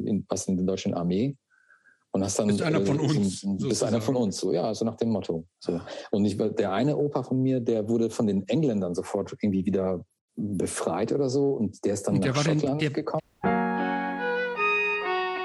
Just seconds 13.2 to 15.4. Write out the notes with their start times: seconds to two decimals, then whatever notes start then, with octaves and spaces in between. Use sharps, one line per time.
13.44 F#3 A#3 F5 G#5
13.76 C#4 F#4
14.18 B4
14.58 G#4 A#5 D#6
15.04 F#4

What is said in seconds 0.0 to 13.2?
in, was in der deutschen Armee und hast dann bist einer von äh, uns, bist sozusagen. einer von uns, so ja, so nach dem Motto. So und ich, der eine Opa von mir, der wurde von den Engländern sofort irgendwie wieder befreit oder so und der ist dann und der nach war Schottland denn, der, gekommen.